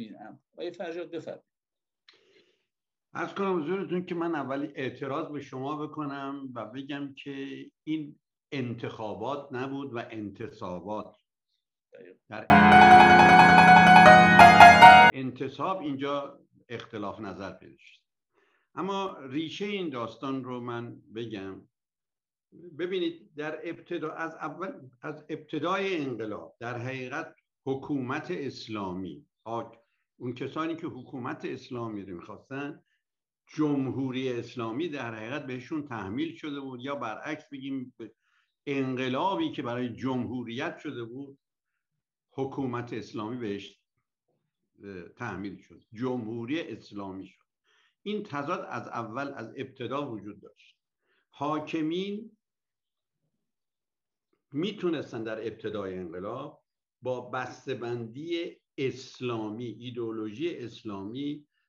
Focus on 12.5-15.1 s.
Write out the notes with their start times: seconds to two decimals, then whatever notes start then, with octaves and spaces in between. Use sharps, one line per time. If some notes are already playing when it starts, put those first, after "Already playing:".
Already playing: F2 D3 G#3 F5 F#5 G#5
12.72 F#5
12.81 G#5
12.91 F#5
13.00 G#5
13.10 F#5
13.19 G#5
13.29 F#5
13.39 G#5
13.49 F#5
13.58 G#5
13.67 F#5
13.76 G#5
13.87 F#5
13.96 G#5
14.06 D#5 F#5
14.39 F5 G#5
14.60 F5 G#5
14.81 F#5 A#5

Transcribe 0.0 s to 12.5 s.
این امر. آقای فرجاد بفرمایید. از کنم حضورتون که من اولی اعتراض به شما بکنم و بگم که این انتخابات نبود و انتصابات. در